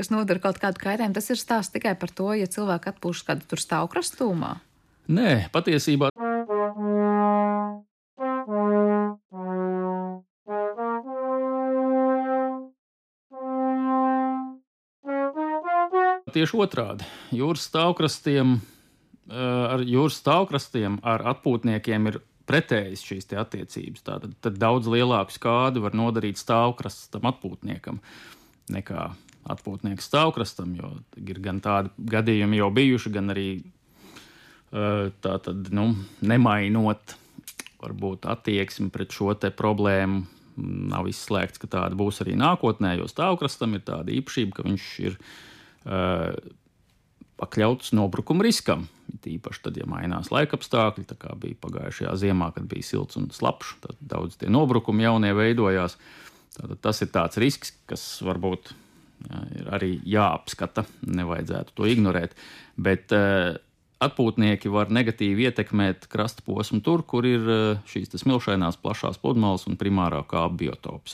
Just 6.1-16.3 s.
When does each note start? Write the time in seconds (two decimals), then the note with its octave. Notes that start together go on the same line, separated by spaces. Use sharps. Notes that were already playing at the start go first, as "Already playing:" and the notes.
6.18 A#3
6.48 G#3
6.76 G#3
8.19 C4
8.48 G#3
9.34 F#3
10.48 G#3
10.76 A#3
11.05 C4
13.34 C4
15.06 C#4
15.35 D#4
15.64 F4
15.92 F#4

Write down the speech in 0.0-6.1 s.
kas nodara kaut kādu kaitējumu, tas ir stāsts tikai par to, ja cilvēki atpūšas kādu tur stāvkrastūmā. Nē, patiesībā